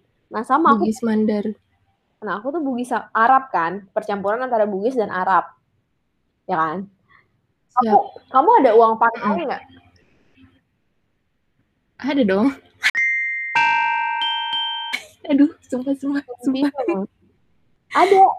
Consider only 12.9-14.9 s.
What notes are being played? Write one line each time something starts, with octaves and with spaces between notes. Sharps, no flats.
A#6 C7
A5 A#5 G6 D7 E7 F7
G7
G7